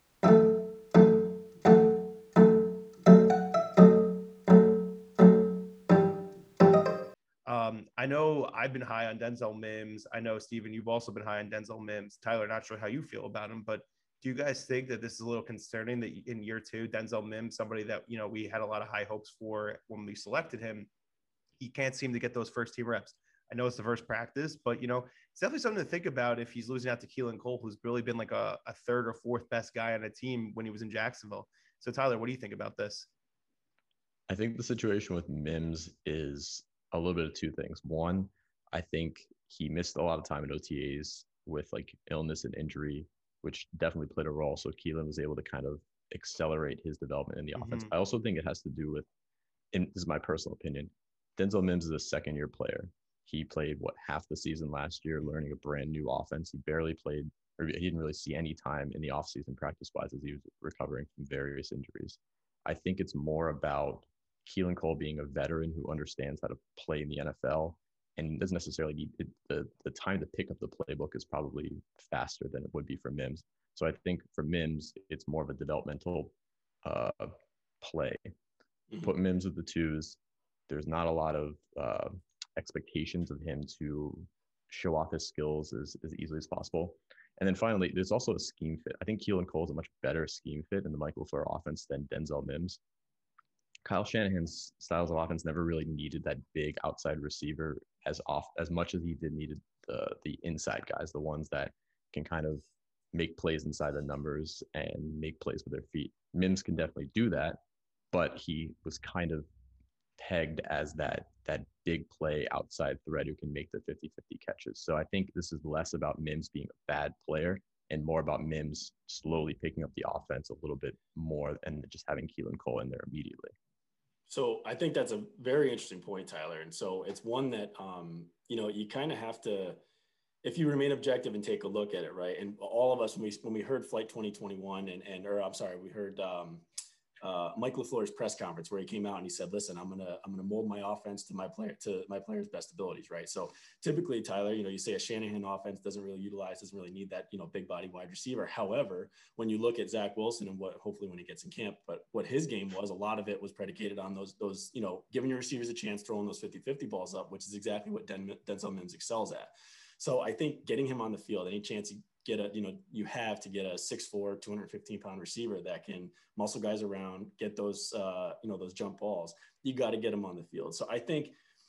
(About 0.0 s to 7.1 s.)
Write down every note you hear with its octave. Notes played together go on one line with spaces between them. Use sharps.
F#2 E3 A3 E5
F#2 E3 A3
F#2 E3 A3 F#5
F#2 E3 A3
F#2 F#3 A3 E5
F#5
E5
F#2 F#3 A3 D#5
F#2 F#3 A3
F#2 F#3 A3
G2 E3 G3
G2 E3 G3 C5
D#5
C5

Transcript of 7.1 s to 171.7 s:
Um, I know I've been high on Denzel Mims. I know, Stephen, you've also been high on Denzel Mims. Tyler, not sure how you feel about him, but do you guys think that this is a little concerning that in year two, Denzel Mims, somebody that, you know, we had a lot of high hopes for when we selected him, he can't seem to get those first team reps. I know it's the first practice, but you know, it's definitely something to think about if he's losing out to Keelan Cole, who's really been like a, a third or fourth best guy on a team when he was in Jacksonville. So Tyler, what do you think about this? I think the situation with Mims is a little bit of two things. One, I think he missed a lot of time in OTAs with like illness and injury, which definitely played a role. So Keelan was able to kind of accelerate his development in the mm-hmm. offense. I also think it has to do with, and this is my personal opinion, Denzel Mims is a second year player. He played what half the season last year, learning a brand new offense. He barely played, or he didn't really see any time in the offseason practice wise as he was recovering from various injuries. I think it's more about Keelan Cole being a veteran who understands how to play in the NFL and doesn't necessarily need it, the, the time to pick up the playbook is probably faster than it would be for Mims. So I think for Mims, it's more of a developmental uh, play. Mm-hmm. Put Mims with the twos. There's not a lot of uh, expectations of him to show off his skills as, as easily as possible. And then finally, there's also a scheme fit. I think Keelan Cole is a much better scheme fit in the Michael LaFleur offense than Denzel Mims. Kyle Shanahan's styles of offense never really needed that big outside receiver as off as much as he did needed the the inside guys, the ones that can kind of make plays inside the numbers and make plays with their feet. Mims can definitely do that, but he was kind of pegged as that that big play outside threat who can make the 50-50 catches. So I think this is less about Mims being a bad player and more about Mims slowly picking up the offense a little bit more and just having Keelan Cole in there immediately. So I think that's a very interesting point, Tyler. And so it's one that um, you know you kind of have to, if you remain objective and take a look at it, right? And all of us when we when we heard Flight 2021 and and or I'm sorry, we heard um, uh, Mike LaFleur's press conference where he came out and he said, "Listen, I'm gonna I'm gonna mold my offense to my player to my players' best abilities." Right. So typically, Tyler, you know, you say a Shanahan offense doesn't really utilize, doesn't really need that you know big body wide receiver. However, when you look at Zach Wilson and what hopefully when he gets in camp, but what his game was, a lot of it was predicated on those those you know giving your receivers a chance throwing those 50-50 balls up, which is exactly what Den- Denzel Mims excels at. So I think getting him on the field, any chance he get a you know you have to get a 6'4 215 pound receiver that can muscle guys around get those uh, you know those jump balls. You got to get them on the field. So i think